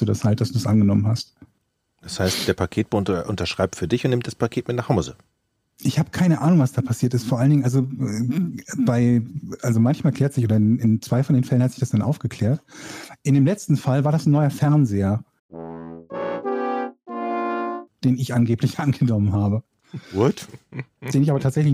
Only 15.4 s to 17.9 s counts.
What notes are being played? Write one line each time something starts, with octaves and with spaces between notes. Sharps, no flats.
E2
A#1 E2 E3 F#3 D4 C#5
B3 C#4 F4 G4
A#3 C#4 D4 F4